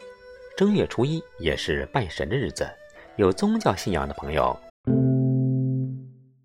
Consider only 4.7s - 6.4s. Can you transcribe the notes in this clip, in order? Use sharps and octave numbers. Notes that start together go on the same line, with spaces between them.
C3 A3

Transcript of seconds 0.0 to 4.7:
正月初一也是拜神的日子，有宗教信仰的朋友